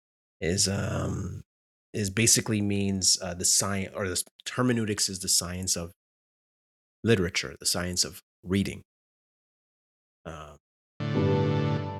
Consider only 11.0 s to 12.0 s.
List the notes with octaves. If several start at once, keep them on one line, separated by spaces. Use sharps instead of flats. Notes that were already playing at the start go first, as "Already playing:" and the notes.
Already playing: A2 D3
G2 G3 D4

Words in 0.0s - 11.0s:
is um, is basically means uh, the science or the hermeneutics is the science of literature, the science of reading. Uh,